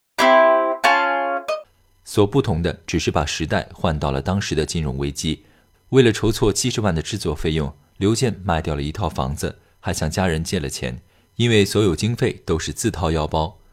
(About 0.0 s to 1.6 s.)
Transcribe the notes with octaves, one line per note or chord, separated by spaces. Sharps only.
C4 E4 G4 C6
C#4 F4 G#4 A5
D#5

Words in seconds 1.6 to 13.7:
所不同的只是把时代换到了当时的金融危机。为了筹措七十万的制作费用，刘健卖掉了一套房子，还向家人借了钱。因为所有经费都是自掏腰包，